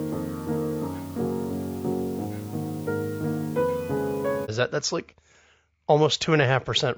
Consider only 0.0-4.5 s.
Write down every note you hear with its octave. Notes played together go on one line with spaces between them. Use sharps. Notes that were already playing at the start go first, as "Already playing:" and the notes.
Already playing: F2 D#3 A#3
F2
D#3 A#3
F#2
C#3 F#3 A#3
F#2
C#3 F#3 A#3
G#2
D#3 A#3
G#2 A#4
D#3 A#3
F2 B4
C#3 G#3
C#5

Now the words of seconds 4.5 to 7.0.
is that? That's like almost two and a half percent